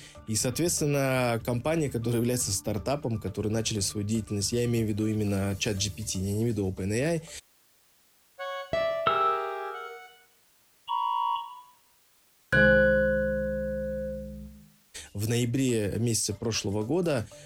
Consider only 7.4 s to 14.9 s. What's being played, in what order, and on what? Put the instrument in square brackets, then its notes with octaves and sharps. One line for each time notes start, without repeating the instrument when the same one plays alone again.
[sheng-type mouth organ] C#5 F#5
[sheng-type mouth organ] D5 [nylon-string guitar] E5
[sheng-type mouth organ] G4 G#4 [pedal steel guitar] A#4 E6
[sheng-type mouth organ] F#5
[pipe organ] A#5 B5 C#6
[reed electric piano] C2 D#3 G#3 [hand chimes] C5 F#6 G#6